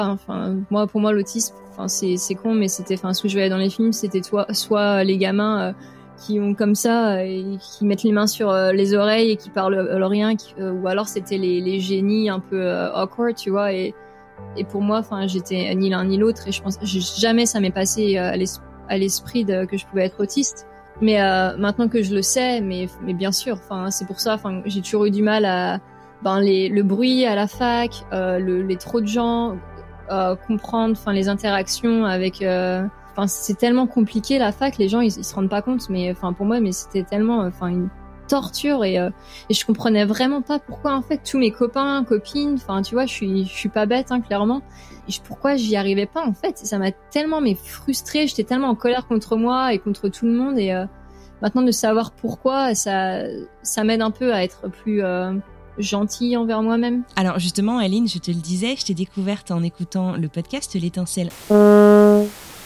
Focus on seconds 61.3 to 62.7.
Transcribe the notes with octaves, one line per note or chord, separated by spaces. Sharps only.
G#3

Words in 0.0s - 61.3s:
Hein. Enfin, moi pour moi l'autisme, enfin c'est con, mais c'était, enfin ce que je voyais dans les films, c'était soit les gamins. Euh, qui ont comme ça euh, et qui mettent les mains sur euh, les oreilles et qui parlent euh, rien ou alors c'était les, les, génies un peu awkward tu vois et et pour moi enfin j'étais ni l'un ni l'autre et je pense jamais ça m'est passé à l'esprit que je pouvais être autiste. Mais maintenant que je le sais mais mais bien sûr enfin c'est pour ça enfin j'ai toujours eu du mal à ben le bruit à la fac le, les trop de gens comprendre enfin les interactions avec Enfin, c'est tellement compliqué la fac, les gens ils, se rendent pas compte, mais enfin pour moi, mais c'était tellement, enfin une torture et, euh, et je comprenais vraiment pas pourquoi en fait tous mes copains, copines, enfin tu vois, je suis je suis pas bête hein, clairement. Et pourquoi j'y arrivais pas en fait? Ça m'a tellement mais frustrée, j'étais tellement en colère contre moi et contre tout le monde et euh, maintenant de savoir pourquoi, ça, ça m'aide un peu à être plus euh, gentille envers moi-même. Alors justement, Aline, je te le disais, je t'ai découverte en écoutant le podcast L'étincelle